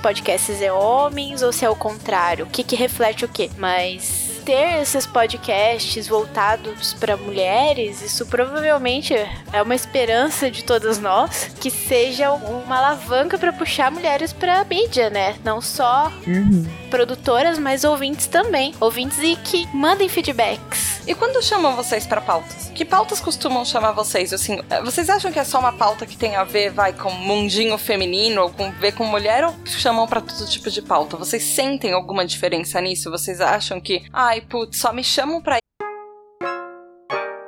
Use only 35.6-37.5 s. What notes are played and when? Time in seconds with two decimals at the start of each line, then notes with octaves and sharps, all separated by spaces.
35.80 G#4
36.41 F4 C#5 E6
37.10 G4 A#4 D5 D#5 G#5 C#6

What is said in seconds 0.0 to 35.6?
podcasts é homens ou se é o contrário. O que que reflete o quê? Mas ter esses podcasts voltados para mulheres, isso provavelmente é uma esperança de todas nós que seja uma alavanca para puxar mulheres para mídia, né? Não só produtoras, mas ouvintes também. Ouvintes e que mandem feedbacks. E quando chamam vocês pra pautas? Que pautas costumam chamar vocês? Assim, eh, vocês acham que é só uma pauta que tem a ver, vai, com mundinho feminino ou com ver com mulher ou chamam pra todo tipo de pauta? Vocês sentem alguma diferença nisso? Vocês acham que, ai, putz, só me chamam pra